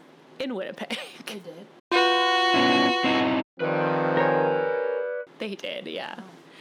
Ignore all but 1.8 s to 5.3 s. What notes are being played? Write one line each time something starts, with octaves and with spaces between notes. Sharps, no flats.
F4 F#4 B4
B3 C#4 E4
C4 D#4 E4
D#3 F3 C4 B4 D5
A#4 C#5 G#5